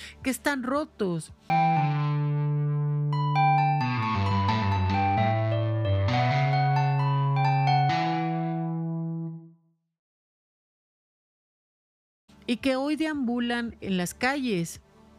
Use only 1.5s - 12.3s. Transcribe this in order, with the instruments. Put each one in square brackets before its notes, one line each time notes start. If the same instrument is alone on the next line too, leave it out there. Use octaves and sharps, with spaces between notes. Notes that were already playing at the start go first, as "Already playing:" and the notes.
Already playing: [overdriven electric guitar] E3 [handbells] G5
[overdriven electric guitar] D3 [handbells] A5
[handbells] B5
G5
A5
[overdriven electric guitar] B2 [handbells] A5
[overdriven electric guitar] A2
[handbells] A5
[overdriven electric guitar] G2
[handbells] B5
[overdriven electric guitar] G2
[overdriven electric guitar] A2 [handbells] A5
[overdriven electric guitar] G2
[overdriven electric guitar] F#2 [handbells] A5
[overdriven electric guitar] G2 [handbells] G5
[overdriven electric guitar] A2 [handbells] E5
[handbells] D5
[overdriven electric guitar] G2 [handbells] D5
[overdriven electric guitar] B2
[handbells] F#5
E5
[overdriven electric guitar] C#3
[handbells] F#5
A5
B5
G5
A5
F#5
[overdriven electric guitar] E3